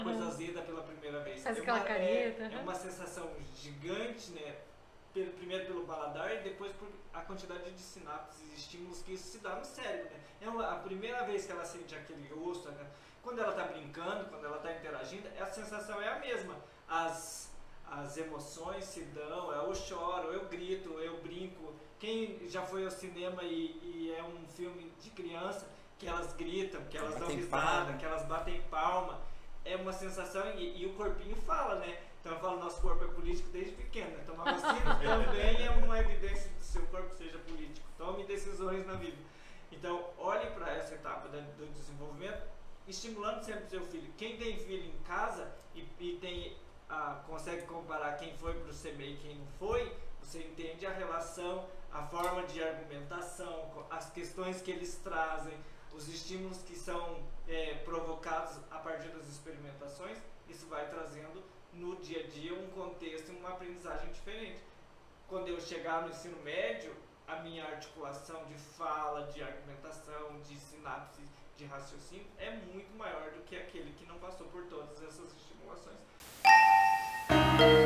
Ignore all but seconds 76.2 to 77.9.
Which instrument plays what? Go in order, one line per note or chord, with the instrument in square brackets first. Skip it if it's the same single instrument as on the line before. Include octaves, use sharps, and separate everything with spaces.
[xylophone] G5 A5 A#6
[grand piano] C2 D#4
[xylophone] A#4 E5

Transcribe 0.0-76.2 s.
coisa azeda pela primeira vez? Faz é aquela uma, careta, É, é uma sensação gigante, né? Pelo- primeiro pelo paladar e depois por a quantidade de sinapses e estímulos que isso se dá no cérebro. Né? É uma- a primeira vez que ela sente aquele gosto, né? quando ela está brincando, quando ela está interagindo, a sensação é a mesma. As, as emoções se dão, eu choro, eu grito, eu brinco. Quem já foi ao cinema e, e é um filme de criança, que elas gritam, que elas dão Batem risada, palma. que elas batem palma, é uma sensação e, e o corpinho fala, né? Então eu falo, nosso corpo é político desde pequeno. Né? Tomar vacina também é uma evidência que seu corpo seja político. Tome decisões na vida. Então, olhe para essa etapa do desenvolvimento, estimulando sempre o seu filho. Quem tem filho em casa e, e tem, ah, consegue comparar quem foi para o CMEI e quem não foi, você entende a relação, a forma de argumentação, as questões que eles trazem, os estímulos que são é, provocados a partir das experimentações, isso vai trazendo no dia a dia um contexto e uma aprendizagem diferente. Quando eu chegar no ensino médio, a minha articulação de fala, de argumentação, de sinapse, de raciocínio é muito maior do que aquele que não passou por todas essas estimulações.